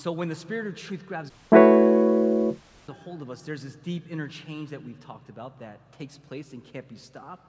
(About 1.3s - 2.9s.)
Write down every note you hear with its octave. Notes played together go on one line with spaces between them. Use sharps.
A3 E4 F#4 B4 C#5